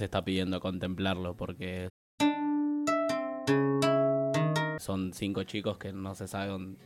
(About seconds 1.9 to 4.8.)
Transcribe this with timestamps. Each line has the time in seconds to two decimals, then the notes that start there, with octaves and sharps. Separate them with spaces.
2.20 D4
2.87 E5
3.09 C4
3.47 C#3
3.82 E4
4.34 D#3
4.56 A#4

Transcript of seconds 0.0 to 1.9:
se está pidiendo contemplarlo, porque